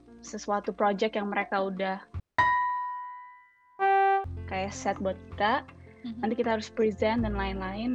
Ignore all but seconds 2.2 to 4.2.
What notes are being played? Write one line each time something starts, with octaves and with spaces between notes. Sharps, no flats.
B5 A#6
G4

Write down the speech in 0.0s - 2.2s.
sesuatu project yang mereka udah